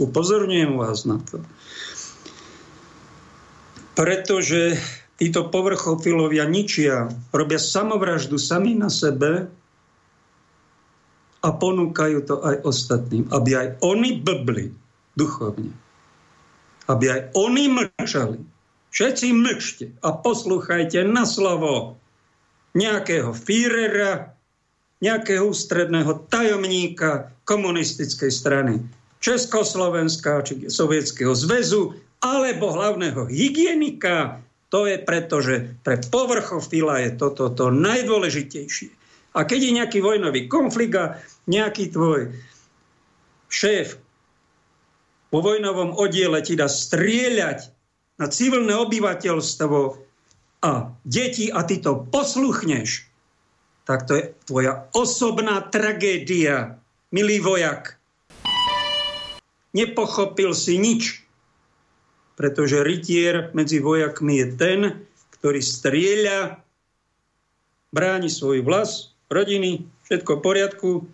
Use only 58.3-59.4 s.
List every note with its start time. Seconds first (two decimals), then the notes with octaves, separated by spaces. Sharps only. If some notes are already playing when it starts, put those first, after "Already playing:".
58.46 B5
58.57 B5
58.68 D5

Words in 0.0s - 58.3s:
Upozorňujem vás na to. Pretože títo povrchofilovia ničia, robia samovraždu sami na sebe a ponúkajú to aj ostatným, aby aj oni blbli duchovne. Aby aj oni mlčali. Všetci mlčte a poslúchajte na slovo nejakého Führera, nejakého ústredného tajomníka komunistickej strany Československa či Sovietskeho zväzu alebo hlavného hygienika. To je preto, že pre povrchofila je toto to najdôležitejšie. A keď je nejaký vojnový konflikt a nejaký tvoj šéf vo vojnovom oddiele ti dá strieľať na civilné obyvateľstvo a deti a ty to posluchneš, tak to je tvoja osobná tragédia, milý vojak.